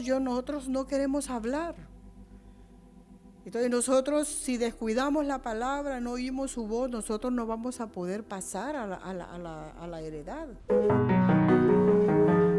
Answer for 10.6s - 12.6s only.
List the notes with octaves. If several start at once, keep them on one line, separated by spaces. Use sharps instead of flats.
G#3 B4
G#4
B2
F#3
D#3
B3 F#4
F#3 G#4
G#3
D#3
F3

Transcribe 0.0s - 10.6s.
Yo, nosotros no queremos hablar. Entonces nosotros si descuidamos la palabra, no oímos su voz, nosotros no vamos a poder pasar a la, a la heredad.